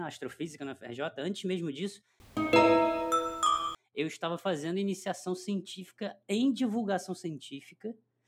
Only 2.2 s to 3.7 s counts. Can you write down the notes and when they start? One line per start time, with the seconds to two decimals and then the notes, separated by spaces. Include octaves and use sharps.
2.37 D#4
2.53 E4 B4 D#5 A#5
3.12 E6
3.43 D6 D#6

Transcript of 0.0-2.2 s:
Astrofísica na FRJ, antes mesmo disso,